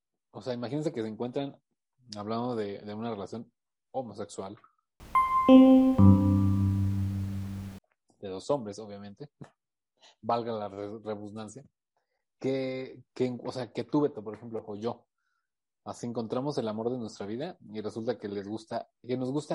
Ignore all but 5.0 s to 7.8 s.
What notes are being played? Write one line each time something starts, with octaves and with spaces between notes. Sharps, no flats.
C6
C4
G2